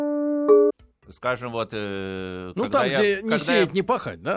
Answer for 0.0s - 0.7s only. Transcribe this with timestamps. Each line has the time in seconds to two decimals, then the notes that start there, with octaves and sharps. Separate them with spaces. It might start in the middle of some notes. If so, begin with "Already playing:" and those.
Already playing: D4
0.48 G#4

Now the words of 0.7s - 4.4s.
Скажем, вот... э, Ну, когда там, я- где не сеять, не пахать, да?